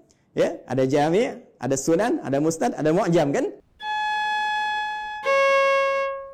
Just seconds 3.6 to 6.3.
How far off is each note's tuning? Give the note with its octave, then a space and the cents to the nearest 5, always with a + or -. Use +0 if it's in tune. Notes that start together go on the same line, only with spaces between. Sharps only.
G#5 +35
C#5 -20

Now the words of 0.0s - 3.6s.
Ya, ada Jami', ada Sunan, ada Musnad, ada Mu'jam kan?